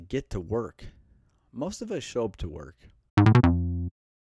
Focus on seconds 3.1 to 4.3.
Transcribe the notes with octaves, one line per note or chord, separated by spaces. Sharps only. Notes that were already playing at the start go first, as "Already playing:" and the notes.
G#2
A2
B2
F2